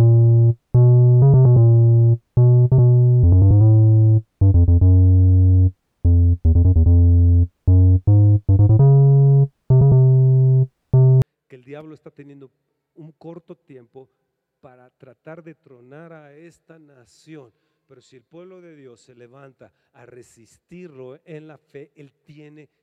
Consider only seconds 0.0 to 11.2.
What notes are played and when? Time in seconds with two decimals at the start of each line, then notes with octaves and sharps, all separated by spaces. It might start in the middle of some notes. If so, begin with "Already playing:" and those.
Already playing: A#2
0.75 B2
1.22 C#3
1.34 C3
1.45 B2
1.56 A#2
2.37 B2
2.72 C3
2.78 B2
3.23 F2
3.32 F#2
3.42 G2
3.51 G#2
3.60 A2
4.41 G2
4.54 F2
4.68 F2
4.81 F#2
6.05 F2
6.45 E2
6.55 F2
6.65 F#2
6.76 E2
6.86 F2
7.68 F#2
8.07 G#2
8.49 G2
8.59 G#2
8.69 A2
8.79 C#3
9.70 C3
9.81 C#3
9.92 C3
10.94 C3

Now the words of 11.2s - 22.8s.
que el diablo está teniendo un corto tiempo para tratar de tronar a esta nación. Pero si el pueblo de Dios se levanta a resistirlo en la fe, Él tiene